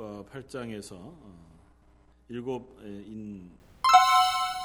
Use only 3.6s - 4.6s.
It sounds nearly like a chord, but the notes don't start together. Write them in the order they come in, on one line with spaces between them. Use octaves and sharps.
C6 E6 F#5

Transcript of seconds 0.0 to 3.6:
어, 8장에서 어, 일곱 인